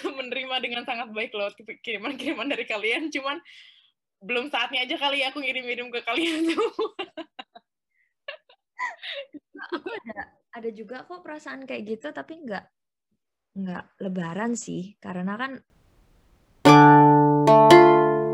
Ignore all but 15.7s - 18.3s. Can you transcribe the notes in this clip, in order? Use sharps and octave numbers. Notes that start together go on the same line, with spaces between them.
D3 D4 G#5 D6
A3
F4 B5 C6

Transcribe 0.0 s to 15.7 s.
menerima dengan sangat baik loh kiriman-kiriman dari kalian. Cuman belum saatnya aja kali ya aku ngirim-ngirim ke kalian semua. aku ada ada juga kok perasaan kayak gitu tapi nggak nggak lebaran sih. Karena kan